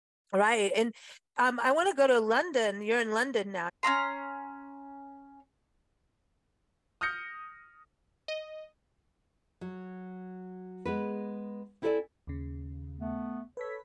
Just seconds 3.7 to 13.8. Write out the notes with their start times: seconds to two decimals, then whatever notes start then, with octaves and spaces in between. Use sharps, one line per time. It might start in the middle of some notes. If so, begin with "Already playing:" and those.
3.83 C#4 E4 A#5 C6
7.01 D#6 F6 G6 A#6 C#7
8.28 D#5
9.61 F#3
10.85 G#3 B3 B4
11.82 C4 E4 A4 C5 D5 G#5
12.27 D#2 C#3
12.98 A3 B3
13.57 A4 B4 C#5 B6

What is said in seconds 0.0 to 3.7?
Right. And um, I want to go to London. You're in London now.